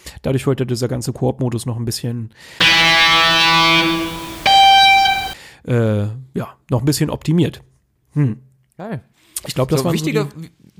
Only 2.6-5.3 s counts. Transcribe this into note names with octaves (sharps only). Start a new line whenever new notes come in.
E3
G5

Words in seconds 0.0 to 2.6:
Dadurch wird dieser ganze Koop-Modus noch ein bisschen,